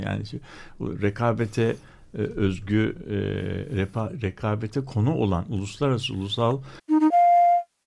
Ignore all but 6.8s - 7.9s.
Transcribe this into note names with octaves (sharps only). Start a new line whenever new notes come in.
D#4
D#4
F5